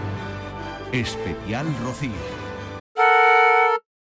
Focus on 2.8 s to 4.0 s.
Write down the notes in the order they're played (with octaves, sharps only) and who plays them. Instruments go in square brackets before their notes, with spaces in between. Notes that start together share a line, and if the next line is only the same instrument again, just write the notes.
[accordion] A4 A#4 [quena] F#5